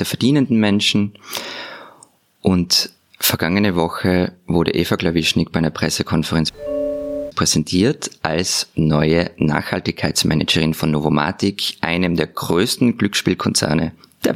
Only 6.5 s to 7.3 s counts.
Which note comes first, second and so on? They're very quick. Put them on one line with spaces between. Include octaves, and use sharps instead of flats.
A4 D5 C#5 C#4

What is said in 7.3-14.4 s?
präsentiert als neue Nachhaltigkeitsmanagerin von Novomatic, einem der größten Glücksspielkonzerne der